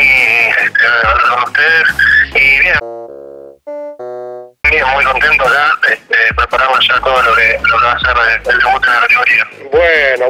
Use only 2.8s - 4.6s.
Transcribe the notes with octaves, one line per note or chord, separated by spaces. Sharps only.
A#2
C#2
D4
B2